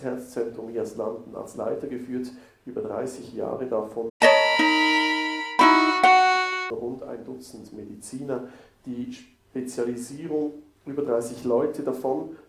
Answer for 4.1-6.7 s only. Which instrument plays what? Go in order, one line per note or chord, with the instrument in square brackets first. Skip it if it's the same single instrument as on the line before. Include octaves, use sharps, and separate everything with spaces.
[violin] A#4 B5 [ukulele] C#5 D#5 A5
[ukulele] D#4
[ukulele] D#4 E4 B5 [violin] F#4
[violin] F#4 [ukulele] F#5